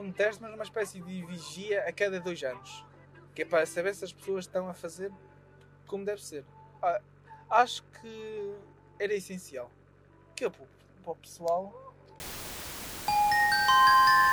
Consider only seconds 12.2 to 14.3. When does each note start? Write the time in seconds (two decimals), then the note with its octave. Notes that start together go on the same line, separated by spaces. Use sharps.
13.08 G#5
13.32 A#6
13.52 G6
13.68 C6
13.87 G#6
14.07 A6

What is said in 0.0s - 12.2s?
um teste, mas uma espécie de vigia a cada dois anos. Que é para saber se as pessoas estão a fazer como deve ser. Ah, acho que era essencial que para o pessoal